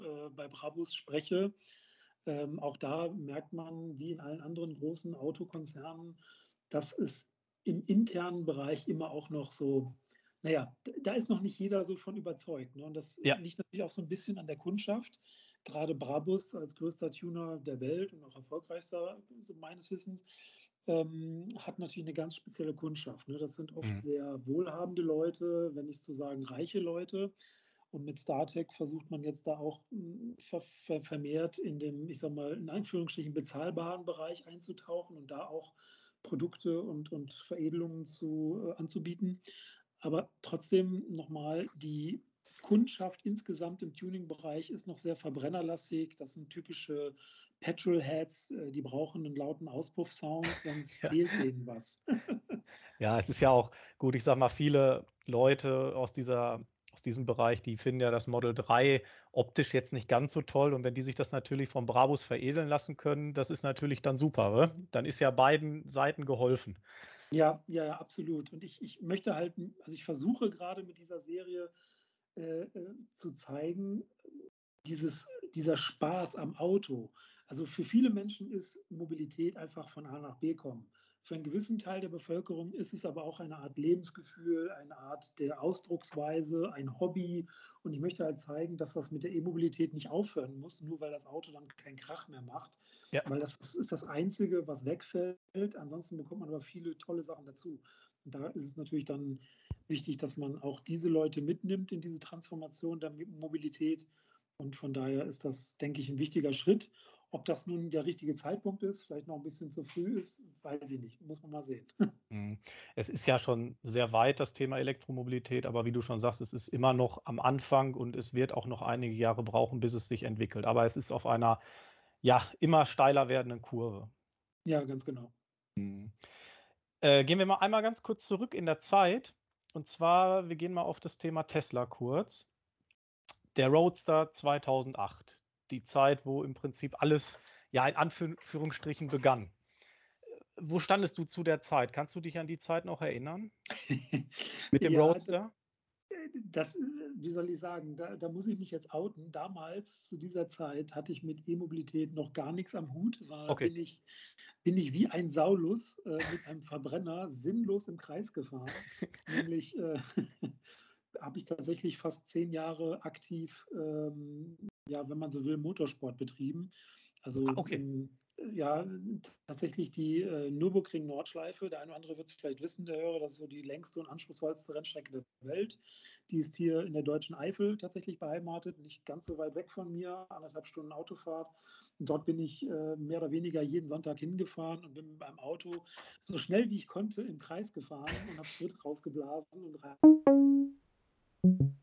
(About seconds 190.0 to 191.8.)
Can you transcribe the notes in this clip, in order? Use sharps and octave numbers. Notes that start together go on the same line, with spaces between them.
D#4
C#4
F#3
C#3